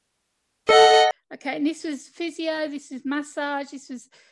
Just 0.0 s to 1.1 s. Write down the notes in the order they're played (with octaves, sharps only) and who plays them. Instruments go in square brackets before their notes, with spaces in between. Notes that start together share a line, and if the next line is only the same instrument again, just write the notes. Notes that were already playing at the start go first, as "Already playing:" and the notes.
[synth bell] A4 [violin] D#5 F#5